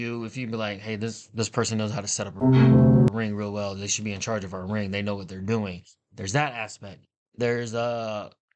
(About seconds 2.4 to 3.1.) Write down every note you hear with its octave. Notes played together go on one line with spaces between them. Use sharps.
C3
A3
D2
F#3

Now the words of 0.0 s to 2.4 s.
you if you be like, hey, this this person knows how to set up a